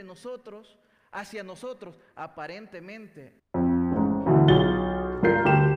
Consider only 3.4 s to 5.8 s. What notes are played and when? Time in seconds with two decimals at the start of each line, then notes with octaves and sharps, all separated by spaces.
3.54 F2
3.91 A1 G#2
4.26 D2 B2 E3
4.48 B1 F4 G#4 A6 G7
5.23 G2 F4 A#4 G6 C7
5.44 D2 G4 E7